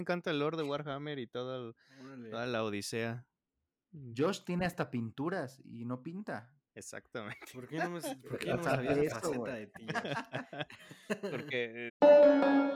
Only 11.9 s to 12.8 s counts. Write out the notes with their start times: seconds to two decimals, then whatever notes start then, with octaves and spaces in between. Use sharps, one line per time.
12.02 D4
12.23 C#4
12.42 C#4